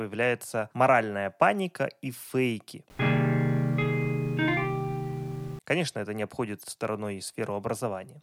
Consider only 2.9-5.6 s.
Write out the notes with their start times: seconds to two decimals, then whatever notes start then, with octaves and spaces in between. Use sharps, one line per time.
2.99 C3 D#3 G3 A#3 G#4
3.78 G#4
4.39 D#4
4.48 F4
4.57 G4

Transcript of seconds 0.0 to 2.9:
является моральная паника и фейки.